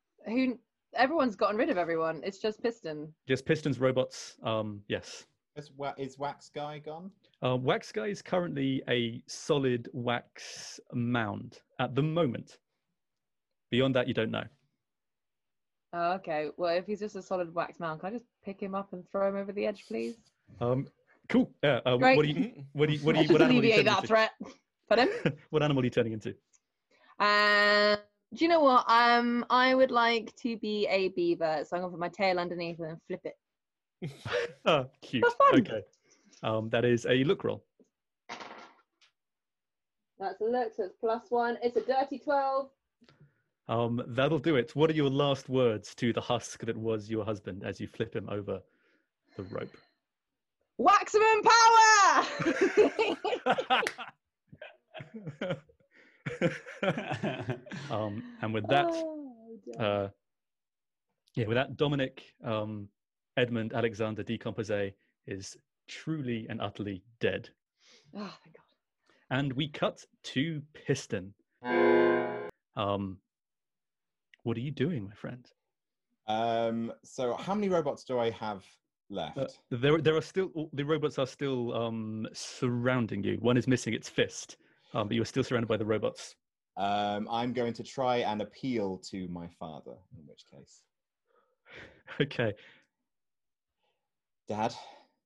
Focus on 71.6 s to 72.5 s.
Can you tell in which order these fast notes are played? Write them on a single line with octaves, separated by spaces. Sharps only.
B2 G#3 F3